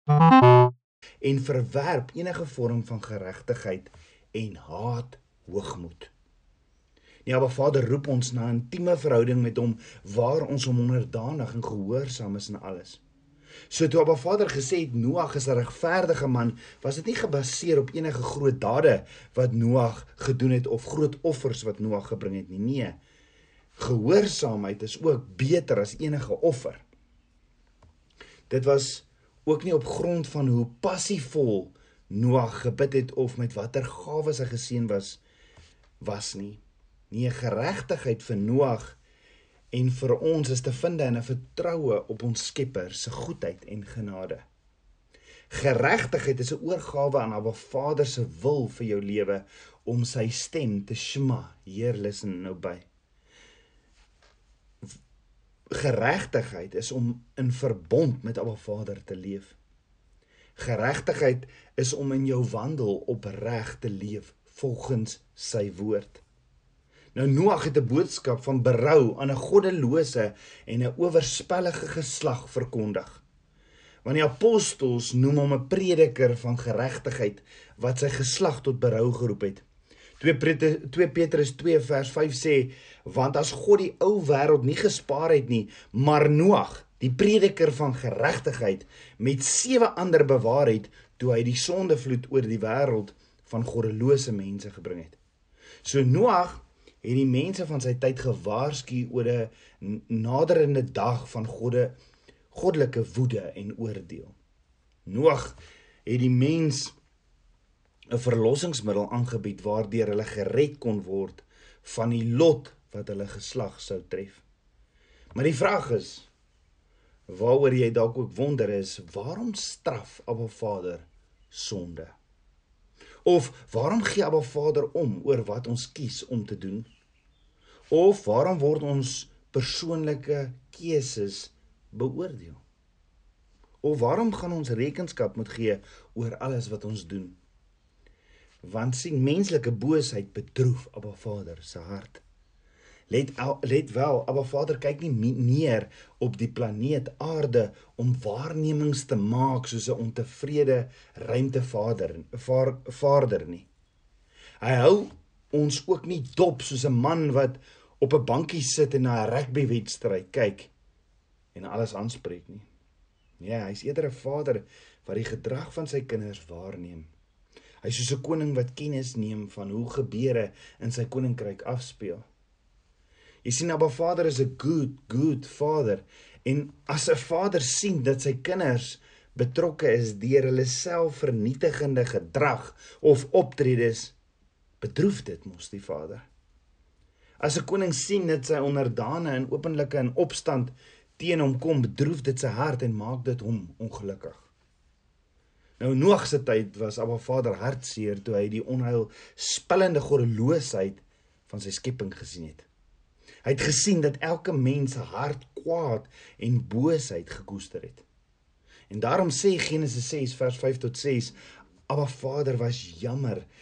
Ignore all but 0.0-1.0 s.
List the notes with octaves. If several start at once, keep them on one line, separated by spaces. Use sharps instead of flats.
D3
E3
C4
B2